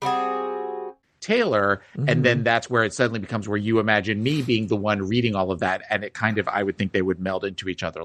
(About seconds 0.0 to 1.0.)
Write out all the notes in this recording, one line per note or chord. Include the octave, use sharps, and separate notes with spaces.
G3 C4 F#4 G#4